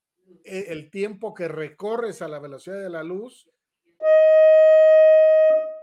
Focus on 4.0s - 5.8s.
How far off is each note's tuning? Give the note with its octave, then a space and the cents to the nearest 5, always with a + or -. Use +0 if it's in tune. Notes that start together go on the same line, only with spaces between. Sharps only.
D#5 +15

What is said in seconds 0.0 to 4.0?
el tiempo que recorres a la velocidad de la luz